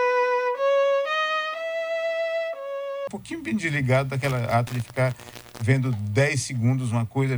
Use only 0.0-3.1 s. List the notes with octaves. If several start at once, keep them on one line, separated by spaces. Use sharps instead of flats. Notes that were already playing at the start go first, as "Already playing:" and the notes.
Already playing: B4
C#5
D#5
E5
C#5